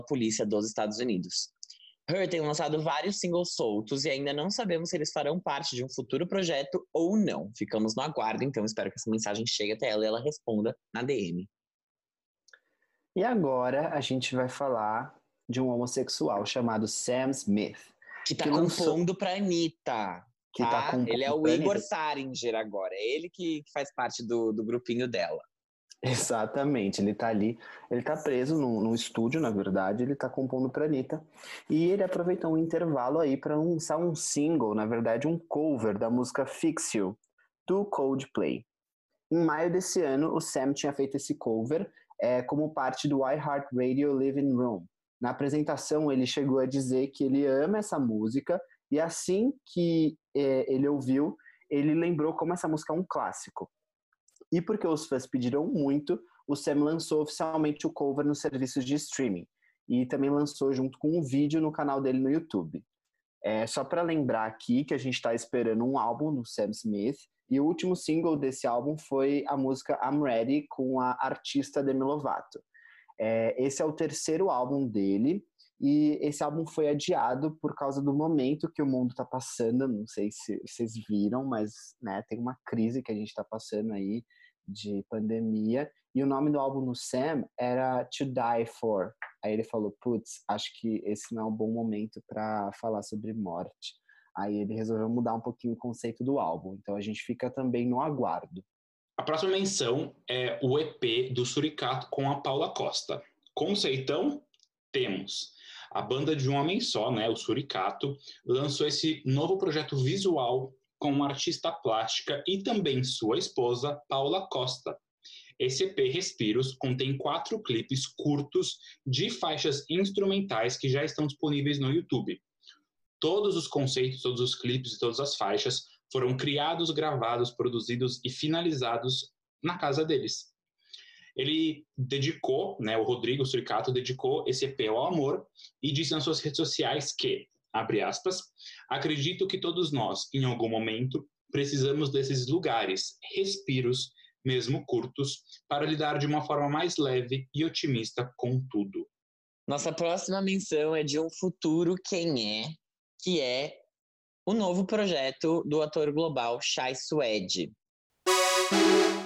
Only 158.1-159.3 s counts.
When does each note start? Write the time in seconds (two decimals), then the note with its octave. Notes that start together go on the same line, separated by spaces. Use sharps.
158.26 F#4 C#5 B5 C#6 D#6
158.71 G3 E4 F#4 G#4